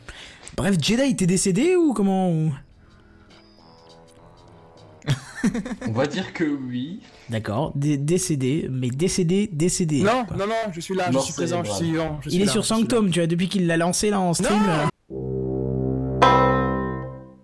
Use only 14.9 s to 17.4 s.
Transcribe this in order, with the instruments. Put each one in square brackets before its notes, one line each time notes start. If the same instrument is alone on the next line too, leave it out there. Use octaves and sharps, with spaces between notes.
[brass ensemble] C2
[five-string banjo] C4 B4